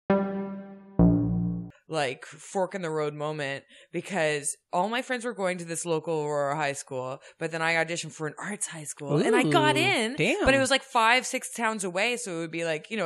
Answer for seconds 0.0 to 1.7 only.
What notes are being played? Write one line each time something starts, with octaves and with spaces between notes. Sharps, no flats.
G3
A#1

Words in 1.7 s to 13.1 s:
like fork in the road moment because all my friends were going to this local Aurora high school, but then I auditioned for an arts high school and I got in. damn. But it was like five, six towns away, so it would be like, you know,